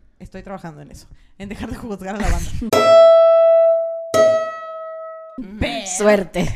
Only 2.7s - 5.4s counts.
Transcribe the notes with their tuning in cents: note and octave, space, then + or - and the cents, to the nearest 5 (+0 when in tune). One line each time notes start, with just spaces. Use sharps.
E5 +5
E5 -35